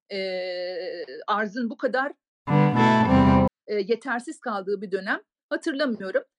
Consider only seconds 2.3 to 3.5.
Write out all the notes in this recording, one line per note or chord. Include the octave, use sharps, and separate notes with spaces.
D3 G3 B3
B2 A3 E4 A4
E2 C3 G3 C4